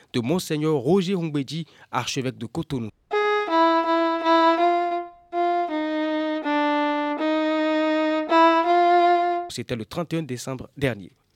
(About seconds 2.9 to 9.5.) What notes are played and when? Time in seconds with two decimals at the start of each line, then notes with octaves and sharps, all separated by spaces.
3.12 G#4
3.50 E4
3.86 E4
4.23 E4
4.60 F4
5.34 F4
5.71 D#4
6.45 D4
7.19 D#4
8.29 E4
8.66 F4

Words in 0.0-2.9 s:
de Monseigneur Roger Humbedi, archevêque de Cotonou.